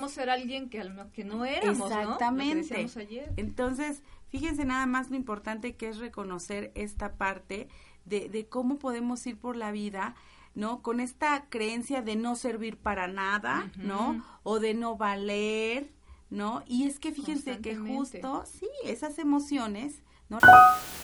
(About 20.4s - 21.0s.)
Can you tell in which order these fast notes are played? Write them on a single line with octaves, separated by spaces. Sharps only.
F#6 F#5 D#6